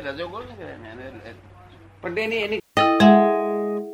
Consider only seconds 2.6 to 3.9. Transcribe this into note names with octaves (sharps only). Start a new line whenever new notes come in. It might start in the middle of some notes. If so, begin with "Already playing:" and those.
E4 A4 D#5 G5
G#3 G#4 E5 F#5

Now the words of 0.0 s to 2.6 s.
રજોગુણ ને પણ તેની એની